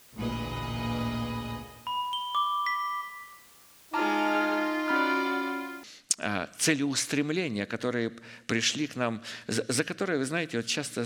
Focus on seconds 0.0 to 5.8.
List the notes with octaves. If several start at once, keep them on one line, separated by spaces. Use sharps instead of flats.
A1 D2 A#2 G#4 B4 D#5
B5
G7
D6
B6
G#3 D#4 F4 A5 A#5 D6 F6
C#4 F#4 D5 B5 F6